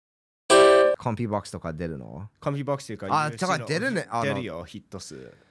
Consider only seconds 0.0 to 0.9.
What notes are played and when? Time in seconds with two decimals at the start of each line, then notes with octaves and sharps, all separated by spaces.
0.50 E4 G4 C5 D5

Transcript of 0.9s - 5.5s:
コンピボックスとか出るの？コンビボックスというか、あだからの出るね出るよ、ヒット数。